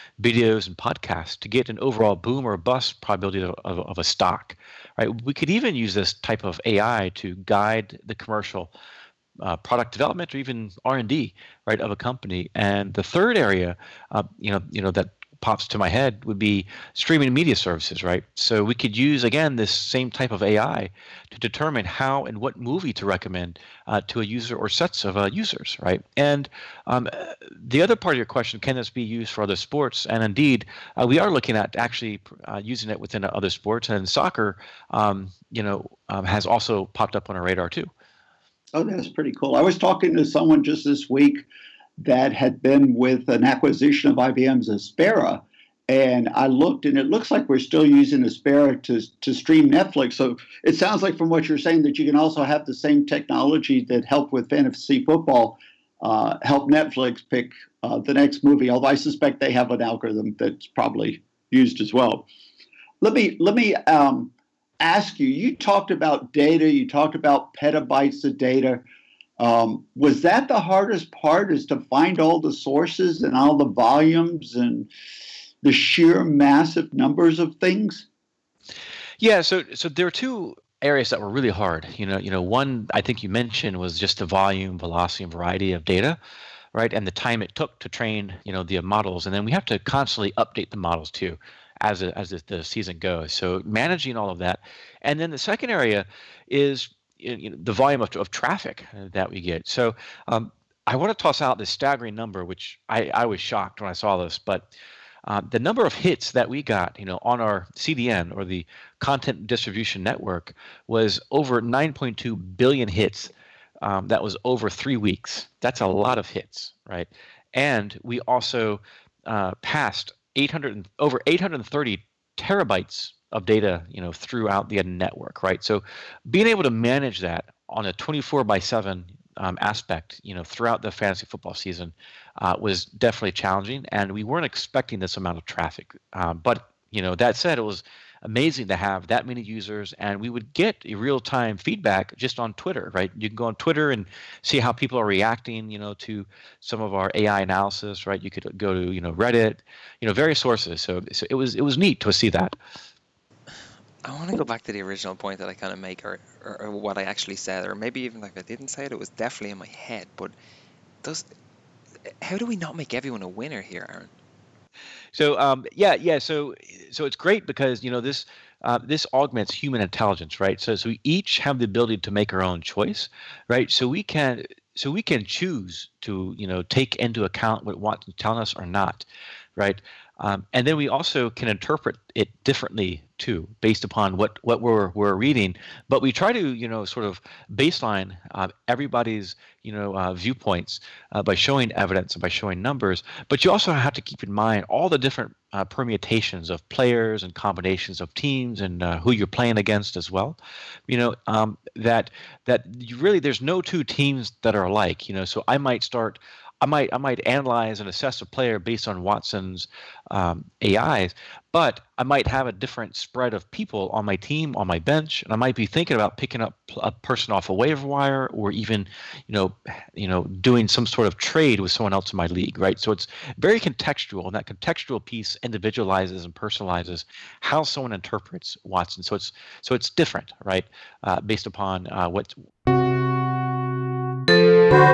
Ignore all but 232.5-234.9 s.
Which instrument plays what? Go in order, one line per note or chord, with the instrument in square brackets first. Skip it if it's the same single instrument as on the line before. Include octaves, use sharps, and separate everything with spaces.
[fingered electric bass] C3 [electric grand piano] F#4
[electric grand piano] F3 A6 [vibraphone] A4
[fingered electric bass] D3 [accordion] F#4 C5 [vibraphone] B5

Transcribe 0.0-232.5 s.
videos, and podcasts to get an overall boom or bust probability of, of, of a stock, right? We could even use this type of AI to guide the commercial uh, product development or even R&D, right, of a company. And the third area, uh, you know, you know that pops to my head would be streaming media services, right? So we could use again this same type of AI to determine how and what movie to recommend uh, to a user or sets of uh, users, right? And um, the other part of your question, can this be used for other sports? And indeed, uh, we are looking at actually uh, using it within other sports, and soccer, um, you know, um, has also popped up on our radar too. Oh, that's pretty cool. I was talking to someone just this week that had been with an acquisition of IBM's Aspera. And I looked, and it looks like we're still using Aspera to, to stream Netflix. So it sounds like, from what you're saying, that you can also have the same technology that helped with fantasy football uh, help Netflix pick uh, the next movie. Although I suspect they have an algorithm that's probably used as well. Let me let me um, ask you. You talked about data. You talked about petabytes of data. Um, was that the hardest part is to find all the sources and all the volumes and the sheer massive numbers of things? Yeah, so so there are two areas that were really hard. You know, you know, one I think you mentioned was just the volume, velocity, and variety of data, right? And the time it took to train, you know, the models, and then we have to constantly update the models too as a, as the season goes. So managing all of that, and then the second area is you know, the volume of, of traffic that we get. So um, I want to toss out this staggering number, which I, I was shocked when I saw this, but uh, the number of hits that we got, you know, on our CDN or the Content Distribution Network was over 9.2 billion hits. Um, that was over three weeks. That's a lot of hits, right? And we also uh, passed 800 over 830 terabytes of data, you know, throughout the network, right? So being able to manage that on a 24 by 7 um, aspect, you know, throughout the fantasy football season uh, was definitely challenging, and we weren't expecting this amount of traffic. Um, but you know, that said, it was amazing to have that many users, and we would get real time feedback just on Twitter, right? You can go on Twitter and see how people are reacting, you know, to some of our AI analysis, right? You could go to you know Reddit, you know, various sources. So, so it was it was neat to see that. I want to go back to the original point that I kind of make, or, or, or, what I actually said, or maybe even like I didn't say it, it was definitely in my head. But does how do we not make everyone a winner here, Aaron? So um, yeah, yeah. So so it's great because you know this uh, this augments human intelligence, right? So so we each have the ability to make our own choice, right? So we can so we can choose to you know take into account what Watson's telling us or not, right? Um, and then we also can interpret it differently too, based upon what, what we're, we're reading. But we try to, you know, sort of baseline uh, everybody's, you know, uh, viewpoints uh, by showing evidence and by showing numbers. But you also have to keep in mind all the different uh, permutations of players and combinations of teams and uh, who you're playing against as well. You know, um, that that really there's no two teams that are alike. You know, so I might start I might I might analyze and assess a player based on Watson's um, AIs, but I might have a different spread of people on my team, on my bench, and I might be thinking about picking up a person off a waiver wire, or even, you know, you know, doing some sort of trade with someone else in my league, right? So it's very contextual, and that contextual piece individualizes and personalizes how someone interprets Watson. So it's so it's different, right, uh, based upon uh, what